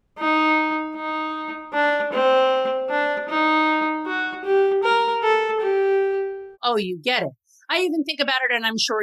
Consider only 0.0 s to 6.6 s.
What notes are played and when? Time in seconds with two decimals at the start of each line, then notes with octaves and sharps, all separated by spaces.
0.18 D#4
0.96 D#4
1.73 D4
2.13 C4
2.90 D4
3.29 D#4
4.06 F#4
4.45 G4
4.83 A#4
5.23 A4
5.61 G4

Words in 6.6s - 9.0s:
Oh, you get it. I even think about it, and I'm sure